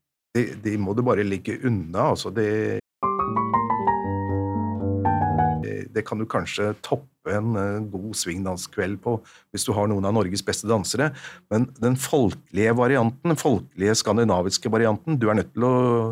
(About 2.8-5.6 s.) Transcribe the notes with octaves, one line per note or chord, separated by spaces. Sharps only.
G3 C6 D6
C#6 D#6
A2
B5 C#6
A#3 A#5 C6
A5 B5
G3
G#5 A#5
G2
G2
A3
G2
D#2 G5 A5
F#5 G#5
D#2
F#5 G#5